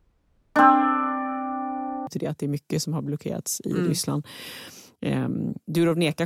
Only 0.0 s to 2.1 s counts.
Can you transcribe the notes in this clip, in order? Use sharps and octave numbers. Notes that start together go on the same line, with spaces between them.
C4 D4